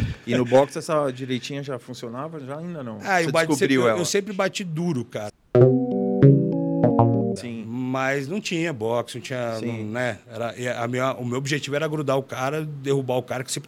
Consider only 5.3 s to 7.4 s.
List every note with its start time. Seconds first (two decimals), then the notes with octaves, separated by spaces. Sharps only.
5.55 B2
5.61 C3 B3
5.92 G3
6.22 C#3 E3
6.52 C#4
6.83 B2 A#3
6.99 A#2
7.14 G3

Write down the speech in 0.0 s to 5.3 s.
E no boxe essa direitinha já funcionava? Já ainda não? Ah, eu, bati, sempre, eu, eu, sempre bati duro, cara.